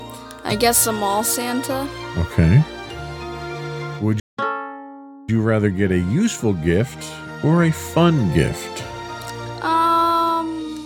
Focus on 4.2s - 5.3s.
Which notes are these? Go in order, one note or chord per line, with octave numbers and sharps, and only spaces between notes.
C#4 A4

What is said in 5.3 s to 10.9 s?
you rather get a useful gift or a fun gift?